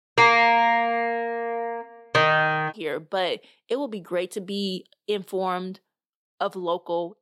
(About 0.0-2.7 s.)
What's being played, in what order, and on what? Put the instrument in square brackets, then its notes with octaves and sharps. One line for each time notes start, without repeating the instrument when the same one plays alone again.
[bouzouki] A#3
D#3